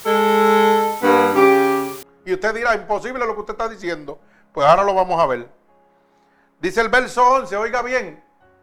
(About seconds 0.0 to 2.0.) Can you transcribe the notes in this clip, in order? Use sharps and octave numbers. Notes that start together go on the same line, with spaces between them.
G#3 A4
G2 A#3 B3
C#3 G4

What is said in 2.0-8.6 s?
Y usted dirá, imposible lo que usted está diciendo. Pues ahora lo vamos a ver. Dice el verso 11, oiga bien,